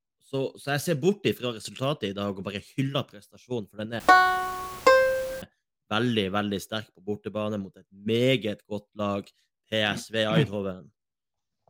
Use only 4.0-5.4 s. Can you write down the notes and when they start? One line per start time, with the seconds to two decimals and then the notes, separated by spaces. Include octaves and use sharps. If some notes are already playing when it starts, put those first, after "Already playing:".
4.09 F#4
4.87 C5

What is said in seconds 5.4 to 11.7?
er veldig, veldig sterk på bortebane mot et meget godt lag, PSV Eidhoven.